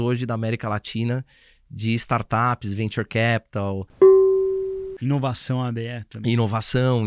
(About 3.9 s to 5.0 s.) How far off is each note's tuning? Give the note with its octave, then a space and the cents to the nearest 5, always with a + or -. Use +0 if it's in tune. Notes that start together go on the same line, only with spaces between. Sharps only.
G4 -40